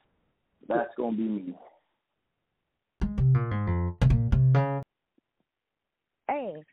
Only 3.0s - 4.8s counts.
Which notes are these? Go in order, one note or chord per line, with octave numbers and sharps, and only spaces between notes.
G#3
C3
A#2
G#2
F2
C3
A#2
C3
C#3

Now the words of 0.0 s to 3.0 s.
that's gonna be me.